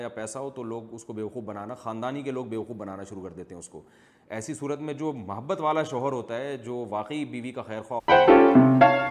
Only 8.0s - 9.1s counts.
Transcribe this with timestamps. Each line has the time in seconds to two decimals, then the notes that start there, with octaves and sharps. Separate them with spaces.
8.08 C5 F#5 G5 B5
8.28 C#4 F4 G4 A4
8.55 C3
8.81 C#5 F5 A5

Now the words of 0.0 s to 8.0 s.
یا پیسہ ہو تو لوگ اس کو بیوقوف بنانا خاندانی کے لوگ بے وقوف بنانا شروع کر دیتے ہیں اس کو ایسی صورت میں جو محبت والا شوہر ہوتا ہے جو واقعی بیوی کا خیر خواہ